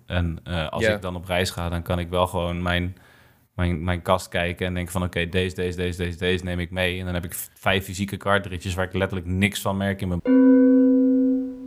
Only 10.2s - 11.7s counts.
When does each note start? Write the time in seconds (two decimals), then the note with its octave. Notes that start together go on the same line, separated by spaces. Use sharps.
10.26 C4 B4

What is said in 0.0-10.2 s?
En eh, als ik dan op reis ga, dan kan ik wel gewoon mijn, mijn, mijn kast kijken en denken van... oké, deze, deze, deze, deze, deze neem ik mee. En dan heb ik vijf fysieke cartridges waar ik letterlijk niks van merk in mijn